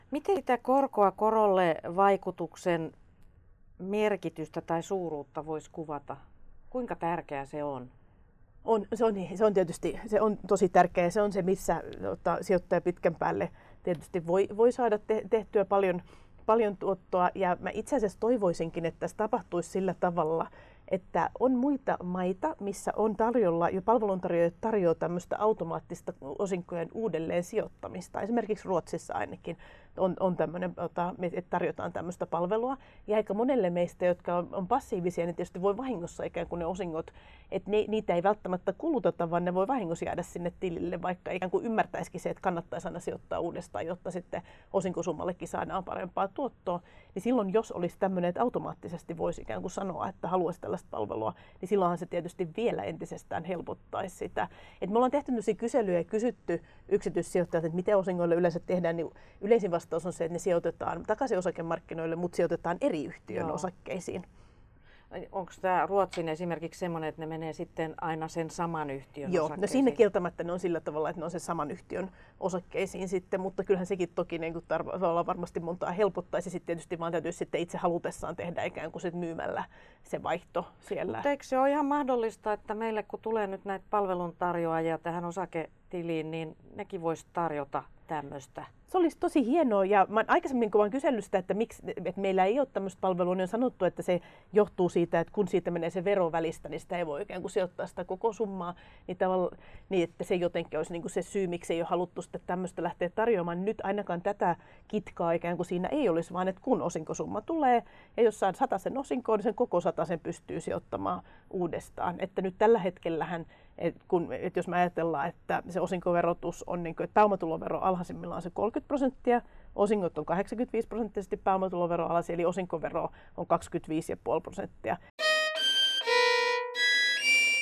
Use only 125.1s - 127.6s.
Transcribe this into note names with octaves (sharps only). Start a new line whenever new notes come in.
D#5
G6
A#4 B4
G#6 B6
D7 F7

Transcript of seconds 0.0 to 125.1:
Miten sitä korkoa korolle vaikutuksen merkitystä tai suuruutta voisi kuvata? Kuinka tärkeää se on? On, se, on, se on tietysti se on tosi tärkeää. Se on se, missä tota, sijoittaja pitkän päälle tietysti voi, voi saada te, tehtyä paljon, paljon tuottoa. Ja mä itse asiassa toivoisinkin, että tässä tapahtuisi sillä tavalla, että on muita maita, missä on tarjolla, jo palveluntarjoajat tarjoaa tämmöistä automaattista osinkojen uudelleen sijoittamista. Esimerkiksi Ruotsissa ainakin on, on tämmöinen, että tarjotaan tämmöistä palvelua. Ja aika monelle meistä, jotka on, on passiivisia, niin tietysti voi vahingossa ikään kuin ne osingot, että ne, niitä ei välttämättä kuluteta, vaan ne voi vahingossa jäädä sinne tilille, vaikka ikään kuin ymmärtäisikin se, että kannattaisi aina sijoittaa uudestaan, jotta sitten osinkosummallekin saadaan parempaa tuottoa. Niin silloin, jos olisi tämmöinen, että automaattisesti voisi ikään kuin sanoa, että haluaisi tällaista palvelua, niin silloinhan se tietysti vielä entisestään helpottaisi sitä. Et me ollaan tehty kyselyjä ja kysytty yksityissijoittajat, että miten osingoille yleensä tehdään, niin yleisin vastaus on se, että ne sijoitetaan takaisin osakemarkkinoille, mutta sijoitetaan eri yhtiön Joo. osakkeisiin. Onko tämä Ruotsin esimerkiksi semmoinen, että ne menee sitten aina sen saman yhtiön Joo, osakkeisiin? no siinä kieltämättä ne on sillä tavalla, että ne on sen saman yhtiön osakkeisiin sitten, mutta kyllähän sekin toki niin kuin tarv- varmasti montaa helpottaisi. Sitten tietysti vaan täytyisi sitten itse halutessaan tehdä ikään kuin sit myymällä se vaihto siellä. Mutta eikö se ole ihan mahdollista, että meille kun tulee nyt näitä palveluntarjoajia tähän osaketiliin, niin nekin voisi tarjota tämmöistä? Se olisi tosi hienoa ja mä aikaisemmin kun olen kysellyt sitä, että, miksi, että meillä ei ole tämmöistä palvelua, niin on sanottu, että se johtuu siitä, että kun siitä menee se vero välistä, niin sitä ei voi ikään kuin sijoittaa sitä koko summaa, niin, tavalla, niin että se jotenkin olisi niin kuin se syy, miksi ei ole haluttu sitten tämmöistä lähteä tarjoamaan. Nyt ainakaan tätä kitkaa ikään kuin siinä ei olisi, vaan että kun osinkosumma tulee ja jos saat sen osinkoon, niin sen koko sen pystyy sijoittamaan uudestaan. Että nyt tällä hetkellähän et kun, et jos me ajatellaan, että se osinkoverotus on, niin kuin, että pääomatulovero alhaisimmillaan se 30 prosenttia, osingot on 85 prosenttisesti pääomatulovero alasi, eli osinkovero on 25,5 prosenttia.